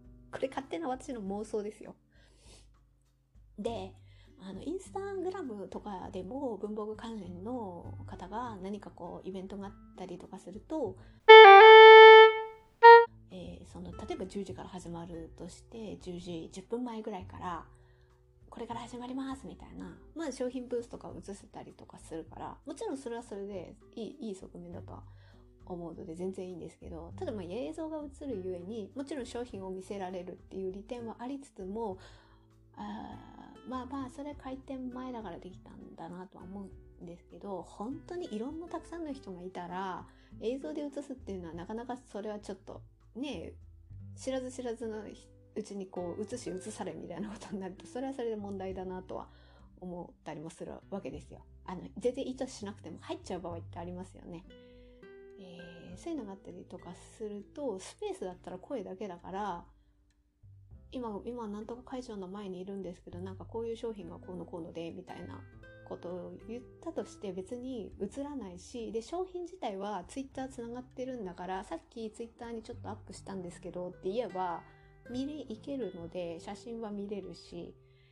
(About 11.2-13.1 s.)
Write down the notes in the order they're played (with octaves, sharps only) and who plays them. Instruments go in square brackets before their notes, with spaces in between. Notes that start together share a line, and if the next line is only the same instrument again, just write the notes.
[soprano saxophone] A4
G4
A4
A#4